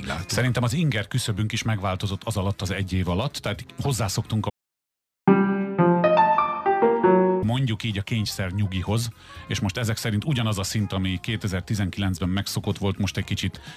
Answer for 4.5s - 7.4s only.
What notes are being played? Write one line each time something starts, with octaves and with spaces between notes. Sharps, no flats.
G3
F3
D#5
A5
D6
G4
A#3
F#3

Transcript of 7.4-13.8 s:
mondjuk így a kényszer nyugihoz, és most ezek szerint ugyanaz a szint, ami 2019-ben megszokott volt, most egy kicsit,